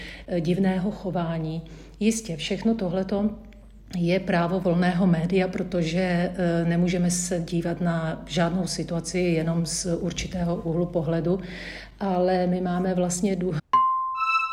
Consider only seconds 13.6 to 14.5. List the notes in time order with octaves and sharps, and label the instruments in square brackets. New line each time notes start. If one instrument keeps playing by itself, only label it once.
[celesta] C6
[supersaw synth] E6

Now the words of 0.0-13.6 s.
eh, divného chování. Jistě, všechno tohleto je právo volného média, protože e, nemůžeme se dívat na žádnou situaci jenom z určitého úhlu pohledu, ale my máme vlastně,